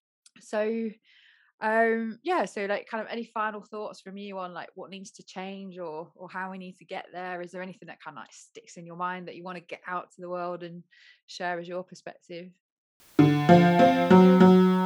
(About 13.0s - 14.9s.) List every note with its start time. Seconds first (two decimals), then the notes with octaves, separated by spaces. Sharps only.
13.19 D3
13.49 F3
13.79 C4
14.10 F#3
14.40 F#3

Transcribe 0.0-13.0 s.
So um yeah so like kind of any final thoughts from you on like what needs to change or or how we need to get there is there anything that kind of like sticks in your mind that you want to get out to the world and share as your perspective